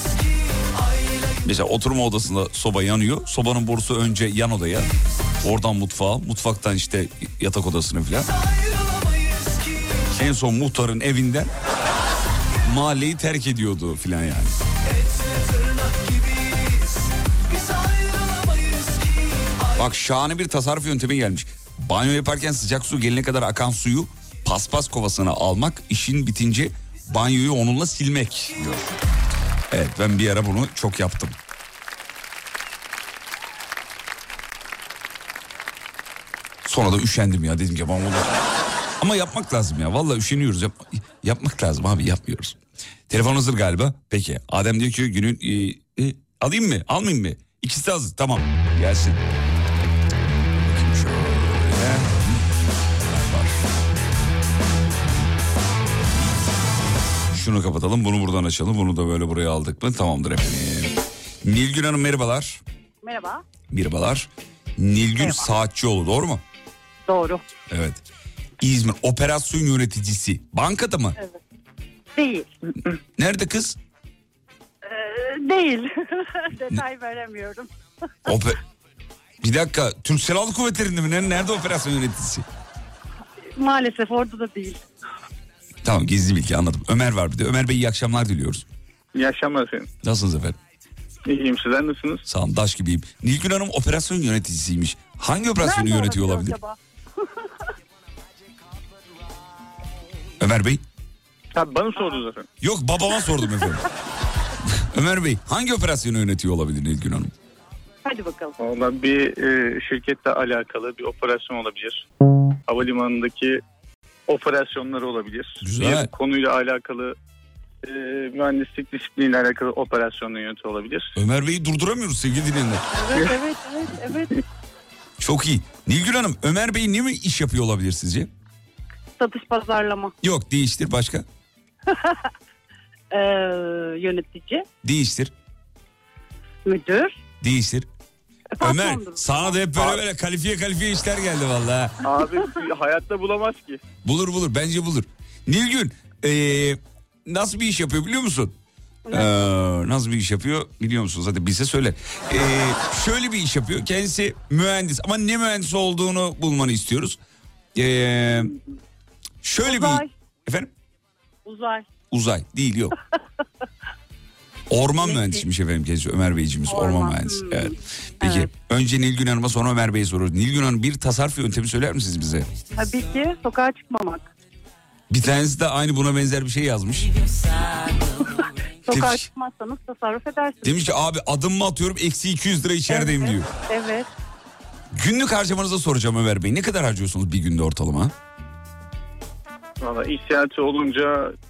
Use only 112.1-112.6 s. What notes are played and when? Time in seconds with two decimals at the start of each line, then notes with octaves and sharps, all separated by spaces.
112.21 C#3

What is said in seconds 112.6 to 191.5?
Havalimanındaki operasyonları olabilir. Güzel. Bir konuyla alakalı e, mühendislik disipliniyle alakalı operasyonla yönetiyor olabilir. Ömer Bey'i durduramıyoruz sevgili dinleyenler. Evet evet evet evet. Çok iyi. Nilgün Hanım Ömer Bey ne mi iş yapıyor olabilir sizce? Satış pazarlama. Yok değiştir başka. Ee, yönetici. Değiştir. Müdür. Değiştir. Ömer Patrondur. sana da hep böyle böyle kalifiye kalifiye işler geldi vallahi. Abi hayatta bulamaz ki. Bulur bulur bence bulur. Nilgün ee, nasıl bir iş yapıyor biliyor musun? Ee, nasıl bir iş yapıyor biliyor musunuz? Hadi bize söyle. Ee, şöyle bir iş yapıyor. Kendisi mühendis ama ne mühendis olduğunu bulmanı istiyoruz. Ee, şöyle Uzay. bir... Efendim? Uzay. Uzay değil yok. Orman mühendisiymiş efendim kendisi Ömer Beyciğimiz orman, Orman, mühendisi. hmm. Evet. Peki önce Nilgün Hanım'a sonra Ömer Bey'e soruyoruz. Nilgün Hanım bir tasarruf yöntemi söyler misiniz bize? Tabii ki sokağa çıkmamak. Bir tanesi de aynı buna benzer bir şey yazmış. Sokağa çıkmazsanız tasarruf edersiniz. demiş ki abi adım mı atıyorum eksi 200 lira içerideyim diyor. Evet. Günlük harcamanıza soracağım Ömer Bey. Ne kadar harcıyorsunuz bir günde ortalama? Valla ihtiyacı olunca